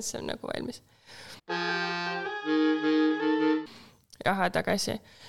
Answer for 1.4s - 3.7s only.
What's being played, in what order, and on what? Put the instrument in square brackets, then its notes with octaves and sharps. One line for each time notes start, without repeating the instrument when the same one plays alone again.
[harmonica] F3 [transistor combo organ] G#4
[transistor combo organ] G4
G4
G#4
[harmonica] D#3
D#3
[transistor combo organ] G#4
[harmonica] D#3 [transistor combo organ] A4
[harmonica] D#3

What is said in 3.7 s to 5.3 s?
raha tagasi.